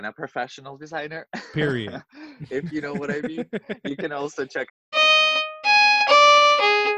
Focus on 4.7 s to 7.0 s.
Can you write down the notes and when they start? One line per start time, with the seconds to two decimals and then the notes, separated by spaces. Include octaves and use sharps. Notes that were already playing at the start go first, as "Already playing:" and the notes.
4.94 D#5
5.65 G#5
6.08 D5
6.61 G#4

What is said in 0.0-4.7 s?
a professional designer. Period. if you know what I mean. you can also check